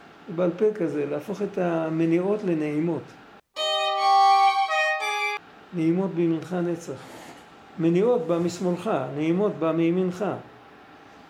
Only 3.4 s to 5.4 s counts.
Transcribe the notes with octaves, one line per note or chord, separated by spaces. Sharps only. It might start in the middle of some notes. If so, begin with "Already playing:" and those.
G4 D#5
G5 C#6
D#5
G#4 D6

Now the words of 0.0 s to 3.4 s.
זה בעל פה כזה, להפוך את המניעות לנעימות.